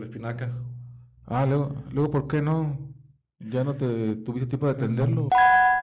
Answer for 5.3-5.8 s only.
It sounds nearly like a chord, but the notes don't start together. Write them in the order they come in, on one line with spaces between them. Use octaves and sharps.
F#5 B5 G#6